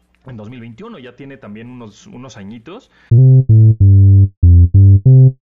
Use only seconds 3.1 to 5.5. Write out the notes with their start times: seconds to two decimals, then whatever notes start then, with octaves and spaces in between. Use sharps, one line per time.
3.11 A#2
3.18 C3
3.49 A2
3.80 G2
4.43 F2
4.74 G2
5.06 C3